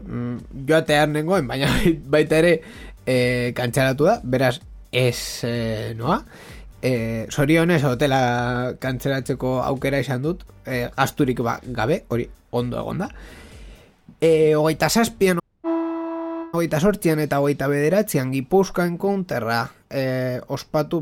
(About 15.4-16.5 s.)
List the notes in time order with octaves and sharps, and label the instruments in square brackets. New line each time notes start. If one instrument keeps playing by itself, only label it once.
[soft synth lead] E4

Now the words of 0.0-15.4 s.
mm, joatean nengoen, baina baita ere e, kantxeratu da, beraz ez e, noa. E, zorionez hotela kantzeratzeko aukera izan dut, e, gasturik ba, gabe, hori ondo egon da. E, hogeita zazpian,